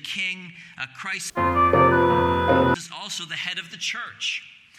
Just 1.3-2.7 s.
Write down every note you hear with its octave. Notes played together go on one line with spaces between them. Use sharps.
F2 F4
D5
C3 F3 C4 F4 D5
B4
F2
C3 F3 C4 F4